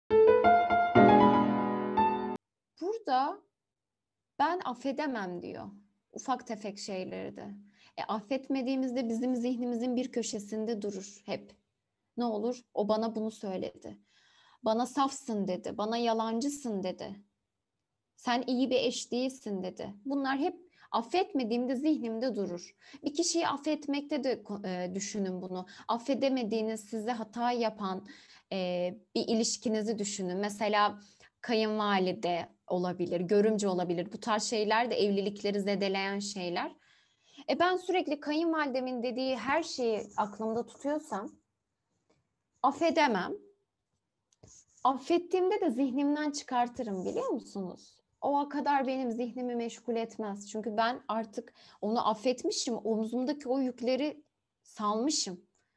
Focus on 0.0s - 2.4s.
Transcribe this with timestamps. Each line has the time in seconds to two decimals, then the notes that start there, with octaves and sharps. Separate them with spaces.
0.10 A4
0.27 B4
0.44 F5
0.70 F5
0.95 B2 G#3 D4 F5
1.08 G#5
1.20 B5
1.33 B5
1.97 A5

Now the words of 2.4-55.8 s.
burada ben affedemem diyor. Ufak tefek şeyleri de. E, affetmediğimizde bizim zihnimizin bir köşesinde durur hep. Ne olur? O bana bunu söyledi. Bana safsın dedi. Bana yalancısın dedi. Sen iyi bir eş değilsin dedi. Bunlar hep Affetmediğimde zihnimde durur. Bir kişiyi affetmekte de e, düşünün bunu. Affedemediğiniz size hata yapan e, bir ilişkinizi düşünün. Mesela kayınvalide olabilir, görümce olabilir. Bu tarz şeyler de evlilikleri zedeleyen şeyler. E ben sürekli kayınvalidemin dediği her şeyi aklımda tutuyorsam affedemem. Affettiğimde de zihnimden çıkartırım biliyor musunuz? o kadar benim zihnimi meşgul etmez. Çünkü ben artık onu affetmişim. Omzumdaki o yükleri salmışım.